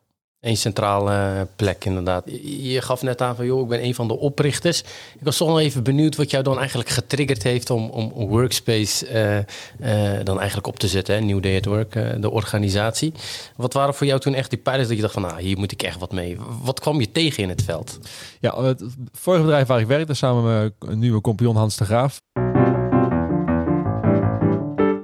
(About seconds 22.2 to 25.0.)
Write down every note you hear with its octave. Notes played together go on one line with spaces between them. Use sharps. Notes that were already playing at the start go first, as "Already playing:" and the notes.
B1
B2 G3 C4 F4
B1
B2 G3 C4 F4
E2
D3 F3
E2
D3 F3
A1
A2 E3 G3 D4
A1
A2 E3 G3 D4
D3
G3 D4 A4